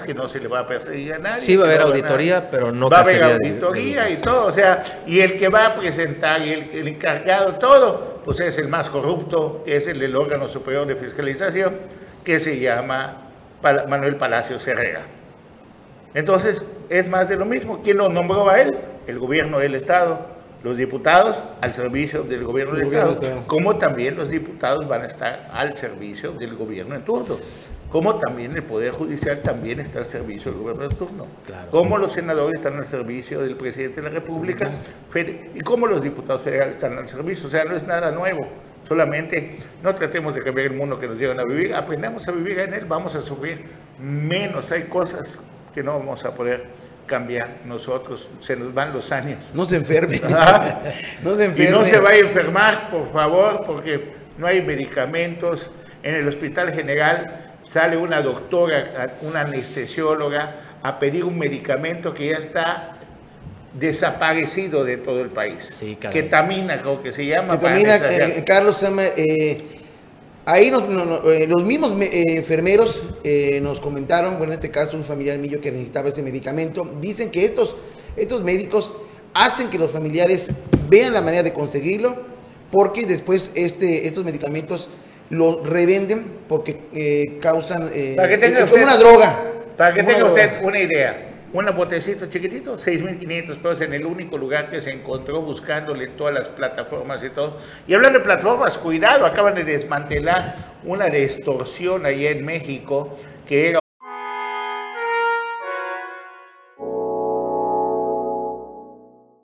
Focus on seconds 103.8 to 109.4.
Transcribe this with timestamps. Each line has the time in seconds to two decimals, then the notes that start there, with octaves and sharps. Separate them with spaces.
104.04 B3 G#4 A5 C6
104.95 A#4
105.62 F4 F#4 B4 C#5
106.80 B1 A3 B3 C#4 G#4